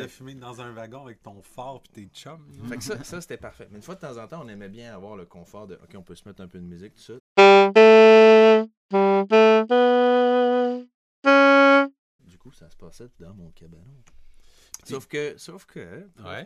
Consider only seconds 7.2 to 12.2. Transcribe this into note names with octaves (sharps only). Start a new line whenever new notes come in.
G3
A3
G3
A3
B3
C#4